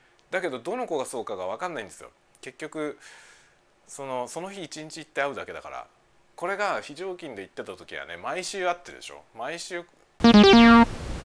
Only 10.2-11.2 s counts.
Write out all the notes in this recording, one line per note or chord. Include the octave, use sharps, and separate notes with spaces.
A#3
G#3
G4
A#3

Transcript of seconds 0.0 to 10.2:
だけどどの子がそうかが分かんないんですよ。結局そのその日一日行って会うだけだからこれが非常勤で行ってた時はね毎週会ってるでしょ毎週